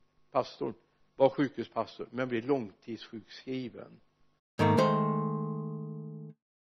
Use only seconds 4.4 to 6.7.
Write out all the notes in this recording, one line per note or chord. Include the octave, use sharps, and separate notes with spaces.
G#2 D#3 A3 A#3
D#3 G#3 A3 C5